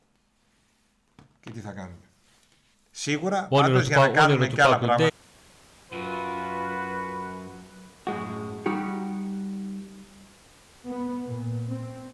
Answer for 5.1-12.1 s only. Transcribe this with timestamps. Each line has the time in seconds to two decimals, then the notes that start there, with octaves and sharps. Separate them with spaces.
5.92 F#2 F4 F#4 B4
8.07 F#2 A2 G#3 F#4
8.66 G3 D#4 F#4 G4
10.87 B3
11.25 A#2
11.71 C4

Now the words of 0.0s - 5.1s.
και τι θα κάνουμε. Σίγουρα, όνειρο για να κάνουμε και άλλα πράγματα.